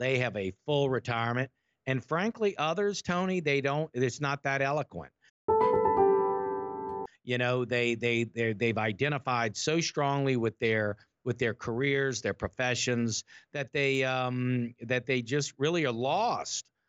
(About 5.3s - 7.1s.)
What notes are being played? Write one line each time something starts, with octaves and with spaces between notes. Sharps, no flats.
A4 A5
B4 B5
A4 A5
A4 A5
G4 G5